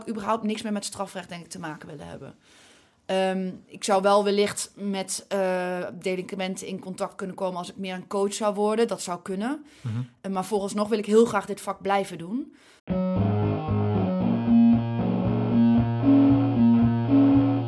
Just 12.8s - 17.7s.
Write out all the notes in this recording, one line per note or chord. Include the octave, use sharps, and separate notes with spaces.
F#3
G#2
D#3
G#2
F#3
A#2
A#3
A#2
F#3
A#2
A#3
A#2
C#4
A#2
A#3
A#2
C#4
A#2